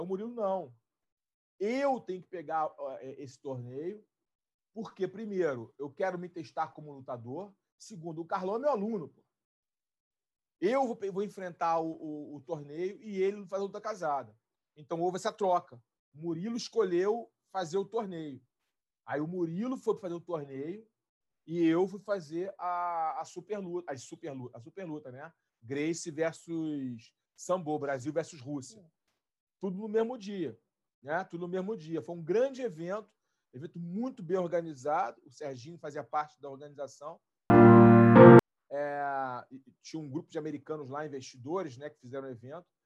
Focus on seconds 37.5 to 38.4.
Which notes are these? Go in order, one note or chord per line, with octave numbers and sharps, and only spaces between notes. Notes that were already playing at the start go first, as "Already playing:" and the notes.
Already playing: A#2 G3 D4 F4
C3 F3 A#3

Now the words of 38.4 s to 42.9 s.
É, tinha um grupo de americanos lá, investidores, né, que fizeram o evento.